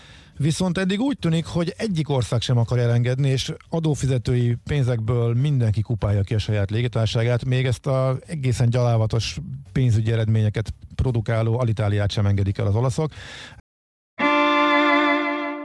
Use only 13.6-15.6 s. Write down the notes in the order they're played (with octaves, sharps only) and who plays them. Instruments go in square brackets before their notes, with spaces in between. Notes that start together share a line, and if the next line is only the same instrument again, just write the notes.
[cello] D4 F4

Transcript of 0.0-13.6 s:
Viszont eddig úgy tűnik, hogy egyik ország sem akar elengedni, és adófizetői pénzekből mindenki kupálja ki a saját légitárságát, még ezt a egészen gyalávatos pénzügyi eredményeket produkáló Alitáliát sem engedik el az olaszok.